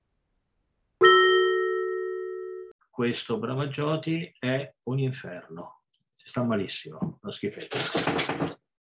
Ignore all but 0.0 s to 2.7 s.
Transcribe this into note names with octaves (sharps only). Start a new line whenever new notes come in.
F#4 A4 E6 A#6 G7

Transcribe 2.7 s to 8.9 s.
questo Brahmajoti è un inferno, si sta malissimo, una schifezza.